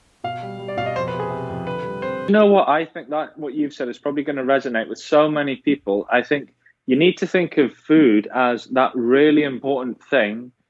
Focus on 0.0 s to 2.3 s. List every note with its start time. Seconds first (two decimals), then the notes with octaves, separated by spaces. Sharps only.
0.24 B2 F5
0.43 G3
0.59 G3
0.68 D5
0.77 B2 F5
0.86 D#5
0.95 F2 C5
1.08 B4
1.14 C3
1.20 G#4
1.30 C3
1.49 F2
1.66 D3 B4
1.84 G3
2.02 C4 C5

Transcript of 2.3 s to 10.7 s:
you know what? I think that what you've said is probably going to resonate with so many people. I think you need to think of food as that really important thing